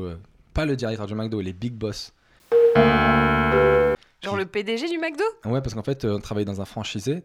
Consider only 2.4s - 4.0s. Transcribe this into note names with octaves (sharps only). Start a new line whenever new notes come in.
A#4
D2 A#3 E5 F5
G4 B4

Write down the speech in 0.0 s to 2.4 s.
euh, pas le directeur du McDo, les big boss.